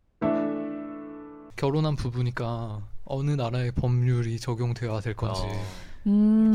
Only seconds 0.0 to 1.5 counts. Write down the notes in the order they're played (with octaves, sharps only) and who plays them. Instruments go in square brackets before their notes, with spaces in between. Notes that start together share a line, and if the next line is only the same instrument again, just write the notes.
[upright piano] E3 A3 D4 A4 E5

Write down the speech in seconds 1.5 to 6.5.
결혼한 부부니까 어느 나라의 법률이 적용되어야 될 건지. 어, 음.